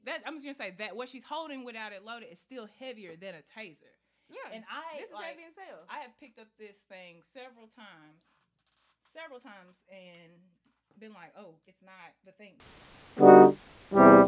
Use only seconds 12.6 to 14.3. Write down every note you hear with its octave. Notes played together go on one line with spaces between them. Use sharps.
D3 G3 B3 D#4 F#4
E2 C3 E3 G3